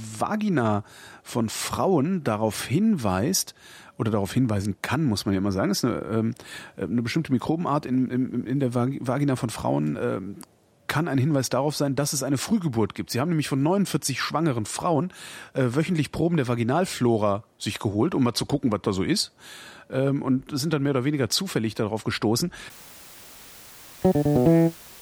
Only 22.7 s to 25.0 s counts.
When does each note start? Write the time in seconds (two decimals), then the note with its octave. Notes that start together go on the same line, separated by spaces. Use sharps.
24.05 F#3
24.15 D3
24.25 D3
24.36 B2
24.46 E3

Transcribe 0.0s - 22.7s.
Vagina von Frauen darauf hinweist, oder darauf hinweisen kann, muss man ja immer sagen. Ist eine, ähm, eine bestimmte Mikrobenart in, in, in der Vagina von Frauen ähm, kann ein Hinweis darauf sein, dass es eine Frühgeburt gibt. Sie haben nämlich von 49 schwangeren Frauen äh, wöchentlich Proben der Vaginalflora sich geholt, um mal zu gucken, was da so ist. Ähm, und sind dann mehr oder weniger zufällig darauf gestoßen,